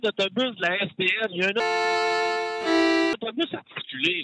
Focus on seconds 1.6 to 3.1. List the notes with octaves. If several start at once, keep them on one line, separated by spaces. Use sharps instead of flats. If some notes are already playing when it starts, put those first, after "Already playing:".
Already playing: F4 A4
E4 G4